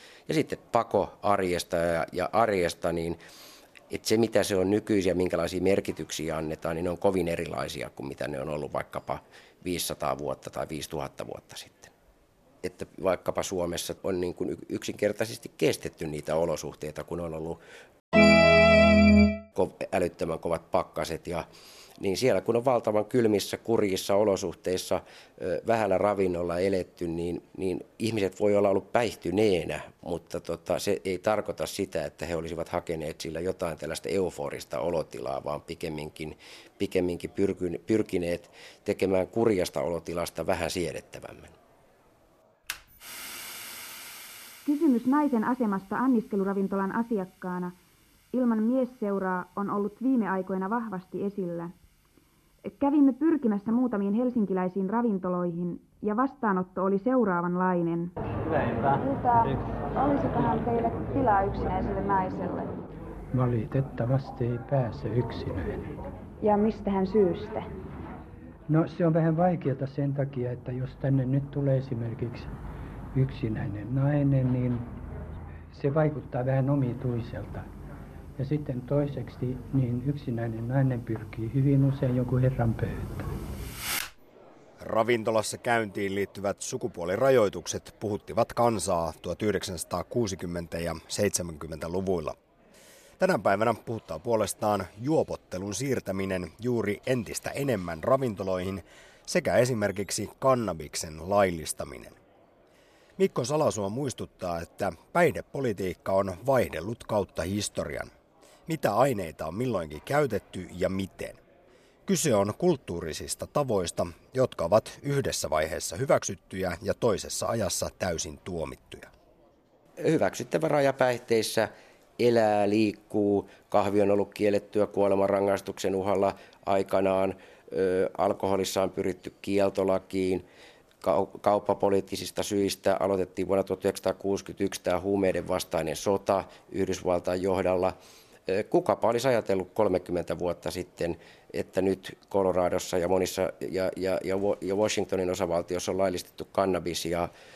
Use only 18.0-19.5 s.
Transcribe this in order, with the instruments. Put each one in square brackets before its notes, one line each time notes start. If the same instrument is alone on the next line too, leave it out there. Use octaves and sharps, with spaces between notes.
[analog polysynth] E2 G#3 D7 [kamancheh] E5